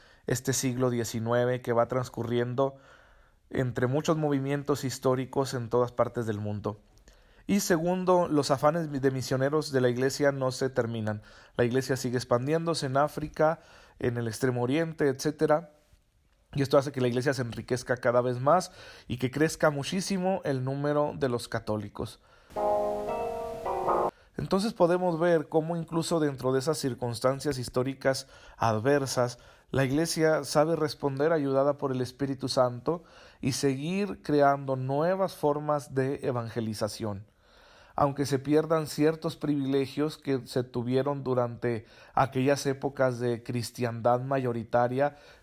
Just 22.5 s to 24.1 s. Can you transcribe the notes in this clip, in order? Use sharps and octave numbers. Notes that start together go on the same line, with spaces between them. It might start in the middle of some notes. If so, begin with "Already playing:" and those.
G#3 C4 D#4 F4
A#3 E5 F#5
F#3 F4 G4 B4
A#2 F3 F#3 G#3 D#4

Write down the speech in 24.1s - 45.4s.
Entonces podemos ver cómo incluso dentro de esas circunstancias históricas adversas, la Iglesia sabe responder ayudada por el Espíritu Santo y seguir creando nuevas formas de evangelización aunque se pierdan ciertos privilegios que se tuvieron durante aquellas épocas de cristiandad mayoritaria,